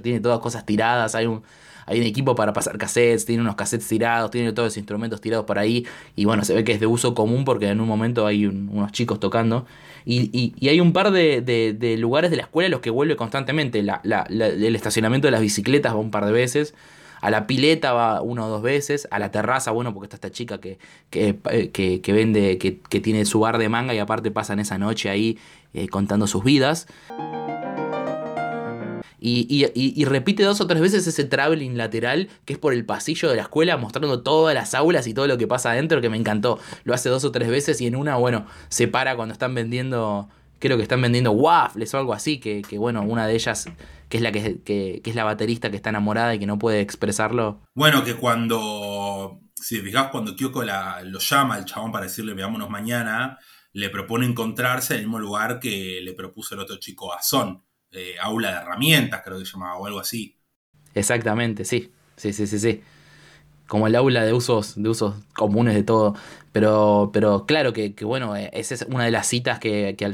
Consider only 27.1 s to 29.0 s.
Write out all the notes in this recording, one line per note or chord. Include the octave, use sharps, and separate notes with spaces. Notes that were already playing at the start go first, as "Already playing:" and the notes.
Already playing: A#3 G5
D#3 G#5
A#3 G5
D#3 F5
G3 C4
D#3 A#4
G3 C4 D5
D#3 D#5
A#3 D#5
D#3 F5
A#3
A#2
F3 G#3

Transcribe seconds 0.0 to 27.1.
Tiene todas cosas tiradas, hay un, hay un equipo para pasar cassettes, tiene unos cassettes tirados, tiene todos los instrumentos tirados por ahí. Y bueno, se ve que es de uso común porque en un momento hay un- unos chicos tocando. Y, y- y hay un par de, de- de lugares de la escuela a los que vuelve constantemente. La- la- la- el estacionamiento de las bicicletas va un par de veces. A la pileta va una o dos veces. A la terraza, bueno, porque está esta chica que, que, eh, que- que vende, que, que tiene su bar de manga y aparte pasan esa noche ahí eh, contando sus vidas.